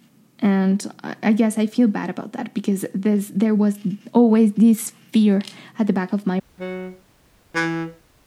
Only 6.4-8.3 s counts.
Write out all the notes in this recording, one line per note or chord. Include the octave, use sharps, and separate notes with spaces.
F#3
E3